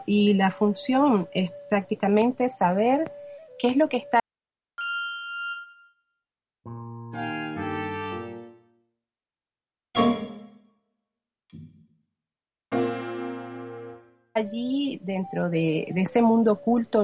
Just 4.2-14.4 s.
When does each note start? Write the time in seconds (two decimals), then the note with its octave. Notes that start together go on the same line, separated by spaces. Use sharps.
4.78 F6 F7
6.66 A#2
7.13 D#2 F5 G5 G#5
7.56 G2 G4 A4
8.12 A#2
9.95 G#3 A#3 C#4 C#5 E5 F5
12.72 A#2 A#3 C4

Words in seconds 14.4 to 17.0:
allí dentro de, ese mundo oculto